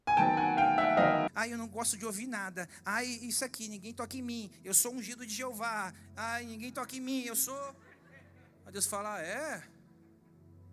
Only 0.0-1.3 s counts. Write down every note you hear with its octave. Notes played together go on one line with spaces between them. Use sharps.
G#5
D#3 F#3 B3 G5 A5
F#5 G#5
F5 G5
E5 F#5
D#3 F#3 B3 D#5 F5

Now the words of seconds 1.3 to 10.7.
ai, eu não gosto de ouvir nada. Ai, isso aqui, ninguém toca em mim. Eu sou ungido de Jeová. Ai, ninguém toca em mim. Eu sou. Aí Deus fala, ah, é?